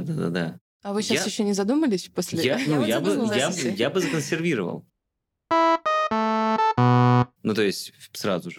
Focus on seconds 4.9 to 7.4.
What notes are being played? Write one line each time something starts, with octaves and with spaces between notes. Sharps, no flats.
E4
D#5
A3
A4
B2